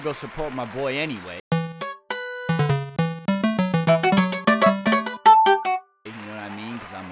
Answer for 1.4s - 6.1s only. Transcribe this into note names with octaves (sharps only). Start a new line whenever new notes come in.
E3
C#5
B4
E3
D3
C#3
E3
G3
A3
F#3
E3
E3 E4
F#4
G3
F#3 C#5
C#5
A3 D5
C#5 E5
G3
A3 D5
C#5
B4
A4
G4
F#4